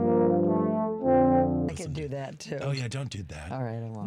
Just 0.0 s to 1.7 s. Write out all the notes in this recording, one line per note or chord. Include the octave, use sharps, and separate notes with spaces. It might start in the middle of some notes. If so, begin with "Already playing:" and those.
Already playing: G2 F3 A#3
A3
F2 D3 F3 C4